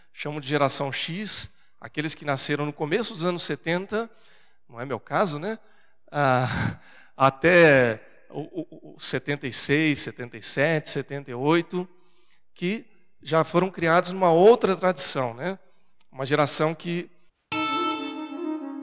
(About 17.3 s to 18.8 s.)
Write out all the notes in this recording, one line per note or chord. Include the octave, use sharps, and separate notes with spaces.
D#4 A4
C#4
F4
D#4
C#4
D#4
C#4
F4
D#4
C#4